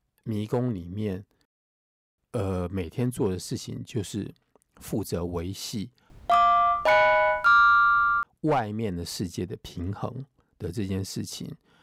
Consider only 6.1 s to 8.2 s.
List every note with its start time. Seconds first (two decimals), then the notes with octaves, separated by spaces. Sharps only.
6.30 F5 D6 D#6
6.85 D#5 G#5 B5 F#6 C#7
7.44 D6 F6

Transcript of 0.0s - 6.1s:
迷宫里面，呃，每天做的事情就是负责维系